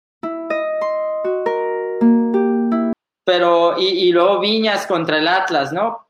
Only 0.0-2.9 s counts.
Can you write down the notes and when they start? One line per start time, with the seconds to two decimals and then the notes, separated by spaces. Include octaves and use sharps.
0.23 E4
0.50 D#5
0.81 C6
1.24 F#4
1.46 A#4
2.01 A#3
2.34 G4
2.72 E4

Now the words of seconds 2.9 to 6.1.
pero y, y luego Viñas contra el Atlas, ¿no?